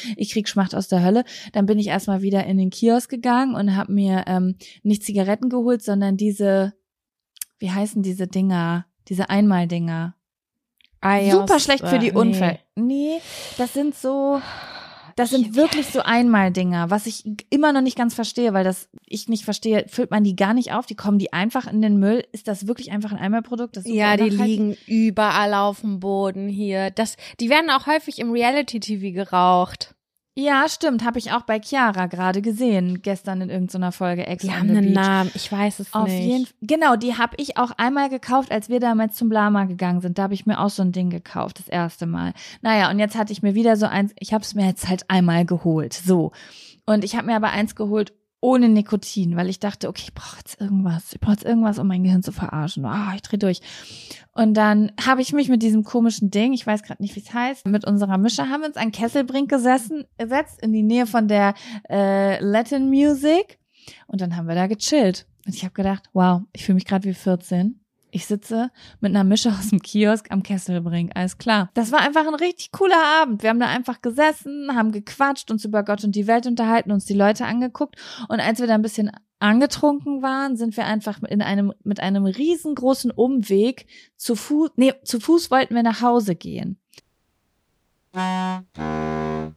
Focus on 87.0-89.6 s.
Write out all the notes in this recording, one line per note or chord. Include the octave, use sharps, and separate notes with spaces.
F#3
D#2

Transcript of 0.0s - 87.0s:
Ich krieg Schmacht aus der Hölle. Dann bin ich erstmal wieder in den Kiosk gegangen und habe mir ähm, nicht Zigaretten geholt, sondern diese, wie heißen diese Dinger? Diese Einmaldinger. Super schlecht für die äh, Unfälle. Nee, das sind so. Das sind wirklich so Einmaldinger, was ich immer noch nicht ganz verstehe, weil das ich nicht verstehe. Füllt man die gar nicht auf? Die kommen die einfach in den Müll? Ist das wirklich einfach ein Einmalprodukt? Ja, die liegen überall auf dem Boden hier. Das, die werden auch häufig im Reality-TV geraucht. Ja, stimmt. Habe ich auch bei Chiara gerade gesehen, gestern in irgendeiner Folge Ex Die haben einen Beach. Namen. Ich weiß es Auf nicht. jeden Genau, die habe ich auch einmal gekauft, als wir damals zum Blama gegangen sind. Da habe ich mir auch so ein Ding gekauft, das erste Mal. Naja, und jetzt hatte ich mir wieder so eins, ich habe es mir jetzt halt einmal geholt. So. Und ich habe mir aber eins geholt ohne Nikotin, weil ich dachte, okay, ich brauche jetzt irgendwas. Ich brauche jetzt irgendwas, um mein Gehirn zu verarschen. Ah, ich dreh durch. Und dann habe ich mich mit diesem komischen Ding, ich weiß gerade nicht, wie es heißt, mit unserer Mische haben wir uns an Kesselbrink gesessen, gesetzt in die Nähe von der äh, Latin Music. Und dann haben wir da gechillt. Und ich habe gedacht, wow, ich fühle mich gerade wie 14. Ich sitze mit einer Mische aus dem Kiosk am Kesselbrink, alles klar. Das war einfach ein richtig cooler Abend. Wir haben da einfach gesessen, haben gequatscht, uns über Gott und die Welt unterhalten, uns die Leute angeguckt. Und als wir da ein bisschen angetrunken waren, sind wir einfach in einem, mit einem riesengroßen Umweg zu Fuß, nee, zu Fuß wollten wir nach Hause gehen.